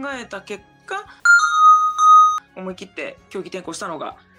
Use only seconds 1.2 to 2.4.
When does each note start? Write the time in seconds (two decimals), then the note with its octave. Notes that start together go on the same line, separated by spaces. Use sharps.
1.25 F6
1.39 D#6
1.98 D#6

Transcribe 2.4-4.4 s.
思い切って競技転向したのが